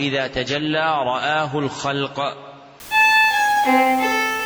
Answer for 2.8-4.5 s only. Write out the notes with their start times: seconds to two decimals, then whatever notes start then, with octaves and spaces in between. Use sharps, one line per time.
2.92 A5
3.32 G#5
3.65 C4
3.99 A4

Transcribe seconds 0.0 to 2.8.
إذا تجلى رآه الخلق.